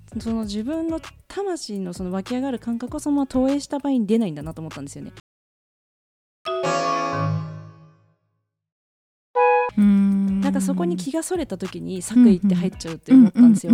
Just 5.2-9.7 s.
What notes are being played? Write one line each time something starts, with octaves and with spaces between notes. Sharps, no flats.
F#4 E5 D#6
E2 C#4
G#2 D#3
B4 G#5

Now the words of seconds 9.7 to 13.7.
うん。なんかそこに気がそれた時に作為って入っちゃうって思ったんですよ。